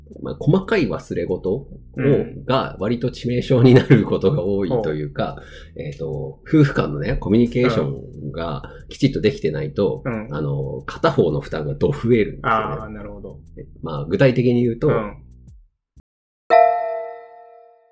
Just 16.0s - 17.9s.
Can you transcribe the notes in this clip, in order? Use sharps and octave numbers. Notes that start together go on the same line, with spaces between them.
A#4 E5 F5 A5